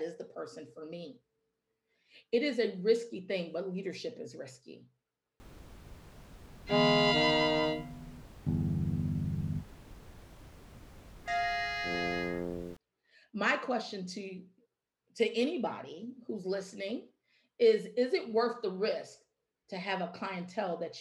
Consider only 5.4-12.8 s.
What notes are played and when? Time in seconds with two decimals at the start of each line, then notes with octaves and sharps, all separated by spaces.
6.70 D3 E3 G#3 B3 F5 B5
7.13 D#3
8.46 G1 E2
11.28 G#4 F5 A#6
11.84 F2